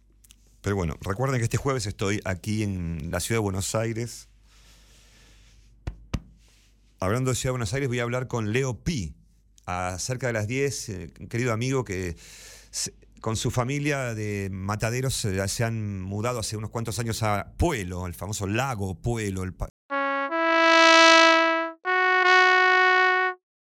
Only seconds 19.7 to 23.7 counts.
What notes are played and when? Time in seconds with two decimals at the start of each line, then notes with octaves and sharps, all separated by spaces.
19.92 C#4
20.31 E4
21.86 F#4
22.25 F#4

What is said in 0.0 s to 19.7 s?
Pero bueno, recuerden que este jueves estoy aquí en la ciudad de Buenos Aires. Hablando de Ciudad de Buenos Aires, voy a hablar con Leo Pi, a cerca de las 10, eh, un querido amigo que con su familia de mataderos eh, se han mudado hace unos cuantos años a Pueblo, el famoso lago Pueblo, el,